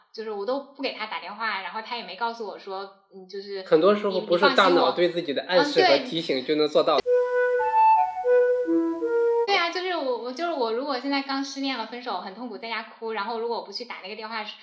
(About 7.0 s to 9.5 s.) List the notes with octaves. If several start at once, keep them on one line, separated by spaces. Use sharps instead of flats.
B4
A5
F#5
B4
B4
E4
A#4